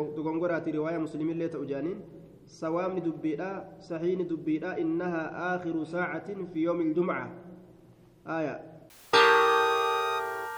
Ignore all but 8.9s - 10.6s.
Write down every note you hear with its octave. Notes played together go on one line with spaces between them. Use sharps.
A2 G4 A#4 A5 D6 D#6 G6